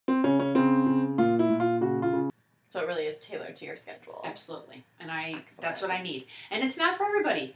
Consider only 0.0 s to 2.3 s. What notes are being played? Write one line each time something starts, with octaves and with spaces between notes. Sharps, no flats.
C4
C#3 C#4
C#4
C#3 C4
C#3
A#2 F4
E4
A#2
F4
C#3 F#4
F4
C#3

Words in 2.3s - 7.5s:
So it really is tailored to your schedule. Absolutely. And I Excellent. that's what I need. And it's not for everybody.